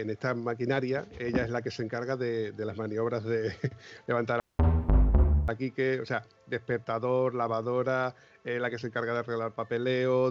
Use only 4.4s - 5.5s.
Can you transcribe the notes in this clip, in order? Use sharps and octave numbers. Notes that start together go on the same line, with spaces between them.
E2
G#1
D2